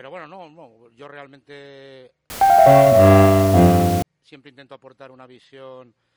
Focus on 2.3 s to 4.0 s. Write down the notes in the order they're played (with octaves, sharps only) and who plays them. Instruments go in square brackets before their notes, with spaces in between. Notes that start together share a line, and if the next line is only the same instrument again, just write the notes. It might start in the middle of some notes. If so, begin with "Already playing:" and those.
[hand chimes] G5
F5
E5
[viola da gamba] C#3 [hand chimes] C#5
[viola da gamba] G2 [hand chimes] E5
[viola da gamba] F2 [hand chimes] F5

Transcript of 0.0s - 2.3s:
Pero bueno, no, no, yo realmente